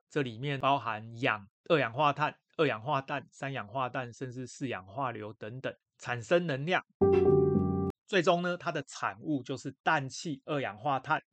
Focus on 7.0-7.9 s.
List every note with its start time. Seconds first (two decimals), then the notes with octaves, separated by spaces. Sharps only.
7.01 F#2 G4
7.13 F#4
7.25 D3 G4
7.55 F#2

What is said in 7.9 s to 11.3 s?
最终呢，它的产物就是氮气、二氧化碳。